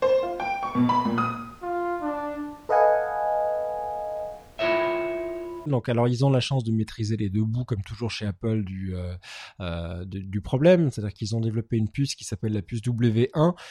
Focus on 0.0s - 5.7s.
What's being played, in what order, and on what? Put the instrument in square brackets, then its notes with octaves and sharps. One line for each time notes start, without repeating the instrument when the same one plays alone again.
[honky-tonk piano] C5
F4
G5
C#6
B2
B5
A#2
D#6
[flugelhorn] F4
D4
[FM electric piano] A4 B4 D#5 F5 F#5 G#5
[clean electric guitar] E4 F4 G4 A#4 C#5 E5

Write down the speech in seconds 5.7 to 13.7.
Donc alors ils ont la chance de maîtriser les deux bouts, comme toujours chez Apple du euh, euh du problème, c'est-à-dire qu'ils ont développé une puce qui s'appelle la puce W1,